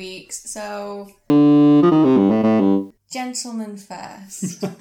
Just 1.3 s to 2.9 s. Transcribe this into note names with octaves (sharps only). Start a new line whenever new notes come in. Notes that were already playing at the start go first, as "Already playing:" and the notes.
Already playing: D3
F3
D#3
C3
G2
A2
A2
G2